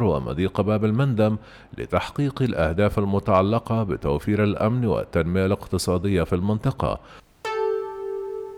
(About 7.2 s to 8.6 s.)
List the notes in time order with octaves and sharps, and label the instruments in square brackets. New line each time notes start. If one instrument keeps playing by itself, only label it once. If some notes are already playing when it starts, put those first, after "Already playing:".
[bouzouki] G4 [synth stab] A4